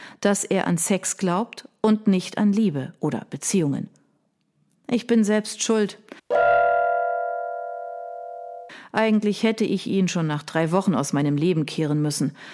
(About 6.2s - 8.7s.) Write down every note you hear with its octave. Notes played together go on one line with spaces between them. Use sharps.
B4 D5 E5 F5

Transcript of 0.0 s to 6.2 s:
dass er an Sex glaubt und nicht an Liebe oder Beziehungen. Ich bin selbst schuld.